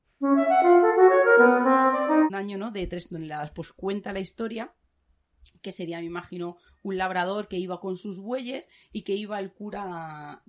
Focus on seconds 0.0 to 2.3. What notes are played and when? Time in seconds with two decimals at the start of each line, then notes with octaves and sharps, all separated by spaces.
0.21 C#4
0.36 E5
0.50 F#5
0.63 F4
0.82 A4
0.96 F#4
1.09 C#5
1.25 A#4
1.38 B3
1.64 C4
1.93 D5
2.08 D#4